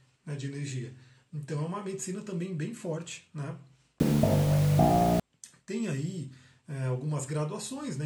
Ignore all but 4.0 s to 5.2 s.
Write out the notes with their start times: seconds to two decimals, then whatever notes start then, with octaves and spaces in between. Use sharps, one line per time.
4.01 D2
4.22 G1
4.78 A#1